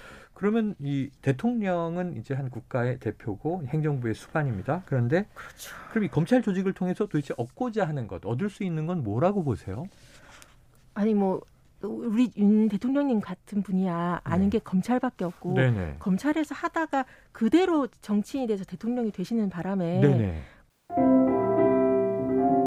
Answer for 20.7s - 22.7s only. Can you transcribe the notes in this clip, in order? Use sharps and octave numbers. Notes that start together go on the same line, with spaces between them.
F4
C2 C4 E4
A#2 G3 E4 G4
E4 G4
C2 E4 G4
A#2 G3
C2
G4
C#4 F4
C3 F3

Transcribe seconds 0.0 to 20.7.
그러면 이 대통령은 이제 한 국가의 대표고 행정부의 수반입니다. 그런데 그렇죠. 그럼 이 검찰 조직을 통해서 도대체 얻고자 하는 것, 얻을 수 있는 건 뭐라고 보세요? 아니 뭐 우리 윤 대통령님 같은 분이야 아는 네. 게 검찰밖에 없고 네네. 검찰에서 하다가 그대로 정치인이 돼서 대통령이 되시는 바람에 네네.